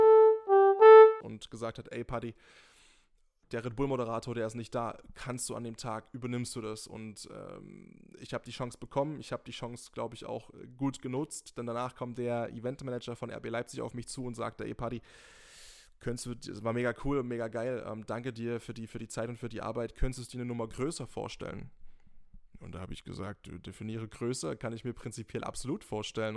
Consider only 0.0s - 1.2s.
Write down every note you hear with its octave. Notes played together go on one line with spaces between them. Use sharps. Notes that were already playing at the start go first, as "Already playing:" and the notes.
Already playing: A4
G4
A4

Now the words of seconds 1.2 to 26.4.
und gesagt hat, ey Paddy, der Red Bull-Moderator, der ist nicht da, kannst du an dem Tag, übernimmst du das. Und ähm, ich habe die Chance bekommen, ich habe die Chance, glaube ich, auch gut genutzt, denn danach kommt der Eventmanager von RB Leipzig auf mich zu und sagt, ey Paddy, könntest du, das war mega cool mega geil, ähm, danke dir für die, für die Zeit und für die Arbeit, könntest du dir eine Nummer größer vorstellen? Und da habe ich gesagt, definiere größer, kann ich mir prinzipiell absolut vorstellen.